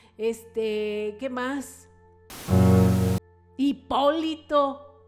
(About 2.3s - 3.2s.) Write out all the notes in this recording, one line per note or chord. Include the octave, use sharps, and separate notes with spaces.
F#2 A#2